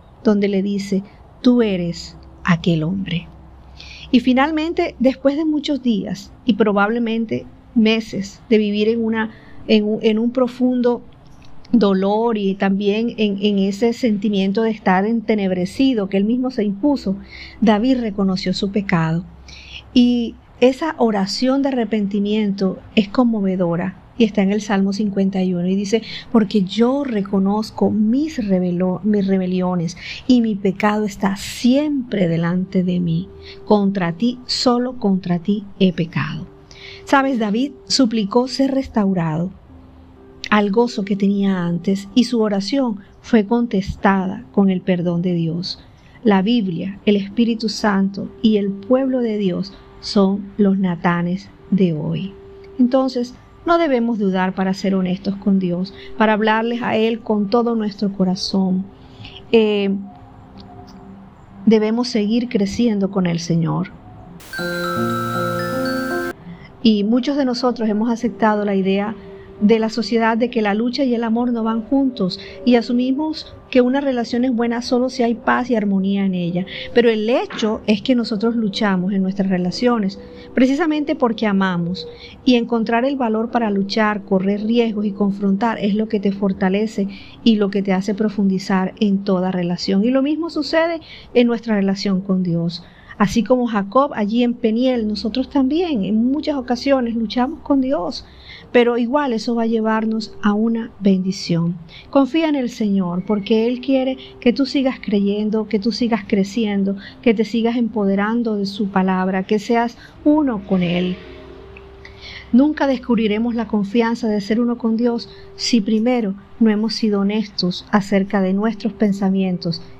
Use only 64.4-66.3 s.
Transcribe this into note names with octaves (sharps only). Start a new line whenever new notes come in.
G6
F3 F6
F6
E6
A#2
E6
E6
F3 F6
A6
C4
G6
F4 G6